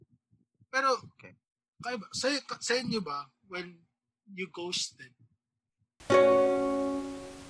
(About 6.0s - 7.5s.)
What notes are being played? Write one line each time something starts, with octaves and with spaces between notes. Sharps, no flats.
C#4 F#4 C#5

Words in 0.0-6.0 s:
pero okay. kaya ba, sa, sa inyo ba when you ghosted